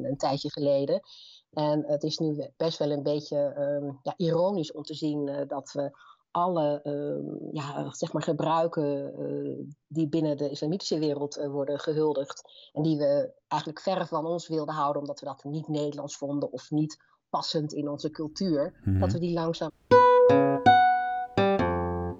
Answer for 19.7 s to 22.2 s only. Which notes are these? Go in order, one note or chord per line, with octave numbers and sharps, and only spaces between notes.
B4
C#3
F#5
G3
F2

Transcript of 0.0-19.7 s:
een tijdje geleden. En het is nu best wel een beetje um, ja, ironisch om te zien uh, dat we alle uh, ja, zeg maar gebruiken uh, die binnen de islamitische wereld uh, worden gehuldigd. En die we eigenlijk verre van ons wilden houden, omdat we dat niet Nederlands vonden of niet passend in onze cultuur, mhm. dat we die langzaam